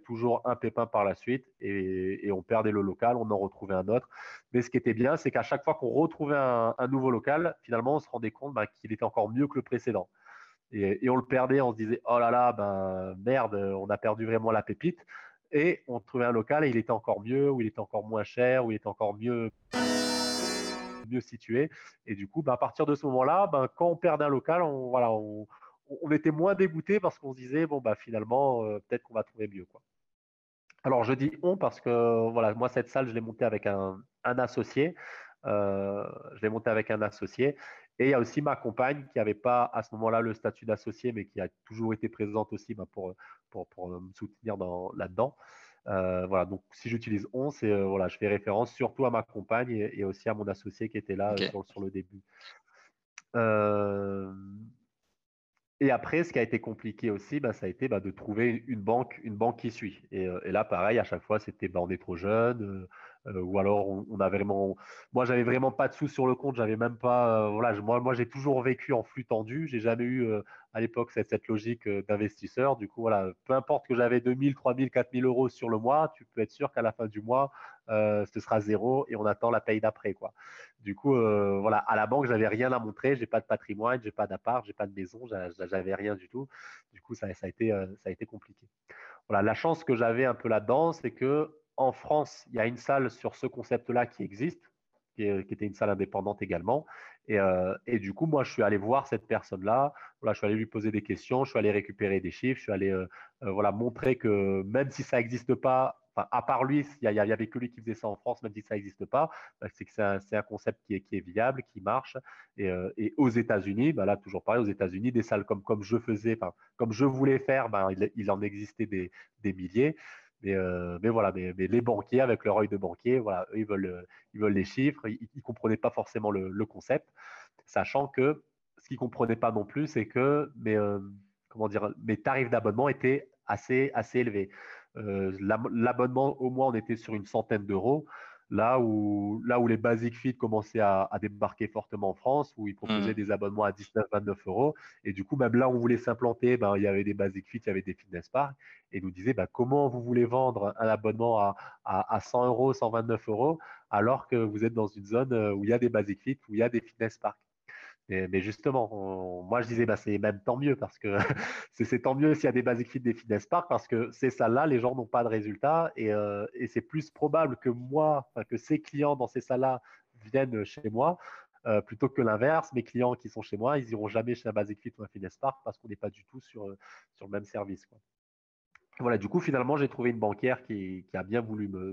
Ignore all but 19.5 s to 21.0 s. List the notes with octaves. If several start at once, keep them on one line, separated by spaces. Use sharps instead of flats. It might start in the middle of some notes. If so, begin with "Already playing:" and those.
C#2 G#2 B3 D5 E5 A#5 F#6
F#3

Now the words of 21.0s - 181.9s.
mieux situé. Et du coup, ben, à partir de ce moment-là, ben, quand on perdait un local, on, voilà, on, était moins dégoûté parce qu'on se disait bon bah finalement euh, peut-être qu'on va trouver mieux quoi. Alors je dis on parce que voilà moi cette salle je l'ai montée avec un, un associé, je l'ai montée avec un associé et il y a aussi ma compagne qui n'avait pas à ce moment-là le statut d'associé, mais qui a toujours été présente aussi bah, pour, pour, pour, me soutenir là-dedans. Euh, voilà, donc si j'utilise on, c'est euh, voilà, je fais référence surtout à ma compagne et, aussi à mon associé qui était là euh, sur, sur, le début. Euh, et après, ce qui a été compliqué aussi, bah, ça a été bah, de trouver une banque, une banque qui suit. Et, euh, et là, pareil, à chaque fois, c'était bah, on est trop jeune, euh, euh, ou alors on, a vraiment. Moi, j'avais vraiment pas de sous sur le compte, j'avais même pas. voilà, moi, j'ai toujours vécu en flux tendu. J'ai jamais eu à l'époque cette, logique d'investisseur. Du coup, voilà, peu importe que j'avais 2000, 3000, 4000 euros sur le mois, tu peux être sûr qu'à la fin du mois, ce sera zéro et on attend la paye d'après, quoi. Du coup, voilà, à la banque, j'avais rien à montrer. J'ai pas de patrimoine, j'ai pas d'appart, j'ai pas de maison j'avais rien du tout. Du coup, ça, a été, euh, ça a été compliqué. Voilà, la chance que j'avais un peu là-dedans, c'est que en France, il y a une salle sur ce concept-là qui existe, qui, était une salle indépendante également. Et, euh, et, du coup, moi, je suis allé voir cette personne-là. Voilà, je suis allé lui poser des questions, je suis allé récupérer des chiffres, je suis allé euh, voilà montrer que même si ça n'existe pas à part lui, il n'y avait que lui qui faisait ça en France, même si ça n'existe pas. Bah, c'est que c'est un, concept qui est, viable, qui marche. Et, euh, aux États-Unis, bah là toujours pareil, aux États-Unis, des salles comme comme je faisais, comme je voulais faire, bah, il, en existait des milliers. Mais, euh, mais voilà, mais, les banquiers avec leur œil de banquier, voilà, eux, ils veulent, ils veulent les chiffres. Ils, ne comprenaient pas forcément le, le, concept, sachant que ce qu'ils comprenaient pas non plus, c'est que mes, euh, comment dire, mes tarifs d'abonnement étaient assez, assez élevés. Euh, l'abonnement, au moins, on était sur une centaine d'euros. Là où, là où les Basic Fit commençaient à, débarquer fortement en France, où ils proposaient mmh. des abonnements à 19, 29 euros. Et du coup, même là, on voulait s'implanter, ben, il y avait des Basic Fit, il y avait des Fitness Park. Et nous disaient, ben, comment vous voulez vendre un abonnement à, à, à 100 euros, 129 euros, alors que vous êtes dans une zone euh, où il y a des Basic Fit, où il y a des Fitness Park. Mais justement, moi je disais, bah, c'est même tant mieux parce que c'est tant mieux s'il y a des basic fit, des fitness park parce que ces salles-là, les gens n'ont pas de résultats et, euh, et c'est plus probable que moi, que ces clients dans ces salles-là viennent chez moi euh, plutôt que l'inverse. Mes clients qui sont chez moi, ils iront jamais chez un basic fit ou un fitness park parce qu'on n'est pas du tout sur, sur le même service. Quoi. Voilà, du coup, finalement, j'ai trouvé une banquière qui, qui, a bien voulu me,